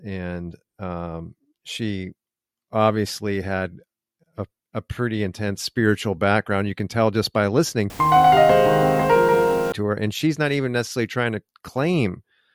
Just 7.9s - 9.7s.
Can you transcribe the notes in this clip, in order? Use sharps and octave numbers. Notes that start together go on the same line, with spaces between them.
D#3 C6
F#5
C4
F#5
C3 D#5 F5
G#3 C5
D#3
C4
G#3 C5
A#4
F3
F3 A#4
C4